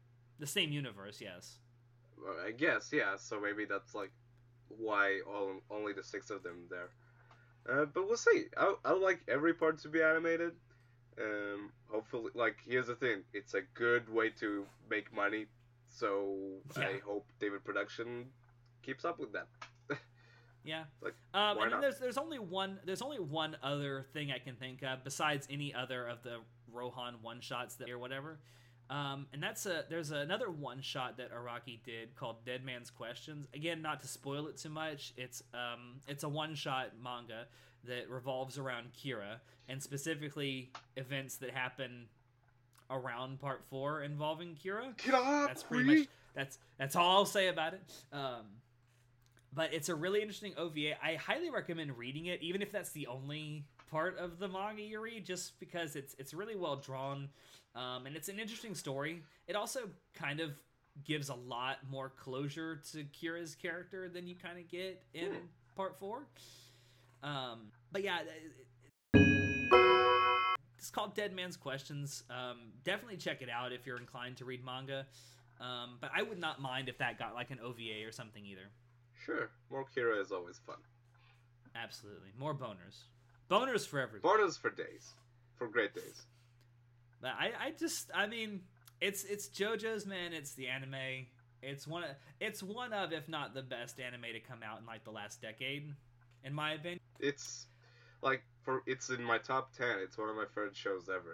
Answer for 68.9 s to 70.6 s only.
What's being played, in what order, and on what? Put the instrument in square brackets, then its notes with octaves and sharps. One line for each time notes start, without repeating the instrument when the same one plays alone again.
[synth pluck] E2 G2 C#3 [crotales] G#6 D#7 F#7
[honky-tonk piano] F#4 B4 [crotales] C#6 E6 C7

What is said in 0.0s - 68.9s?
The same universe, yes. Well, I guess, yeah. So maybe that's like why all only the six of them there. Uh, but we'll see. I I like every part to be animated. Um, hopefully, like here's the thing: it's a good way to make money. So I hope David Production keeps up with that. Yeah. Like, Um, and then there's there's only one there's only one other thing I can think of besides any other of the Rohan one shots that or whatever. Um, and that's a there's another one shot that Araki did called Dead Man's Questions. Again, not to spoil it too much. It's um it's a one shot manga that revolves around Kira and specifically events that happen around part four involving Kira up, that's pretty Ree! much that's that's all I'll say about it. Um, but it's a really interesting OVA. I highly recommend reading it, even if that's the only part of the manga you read, just because it's it's really well drawn, um, and it's an interesting story. It also kind of gives a lot more closure to Kira's character than you kind of get in Hmm. part four. Um, but yeah, it- it-